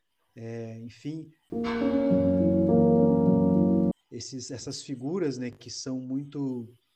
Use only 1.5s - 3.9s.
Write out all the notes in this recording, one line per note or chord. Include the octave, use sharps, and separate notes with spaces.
A#3
C#4
F#2
E3
A#3
C#4
F#2
E3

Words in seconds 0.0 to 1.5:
É, enfim,